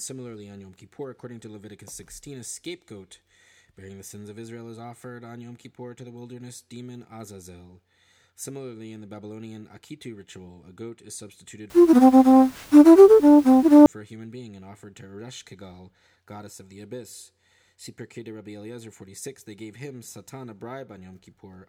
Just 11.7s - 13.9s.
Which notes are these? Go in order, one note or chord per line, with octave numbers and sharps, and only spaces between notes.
F4
E4
B3
C4
C4
C4
D4
E4
G4
A4
D4
C4
E4
D4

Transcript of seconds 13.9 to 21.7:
for a human being and offered to Resh goddess of the abyss. Pirkei Rabbi Eliezer 46, they gave him, Satan, a bribe on Yom Kippur,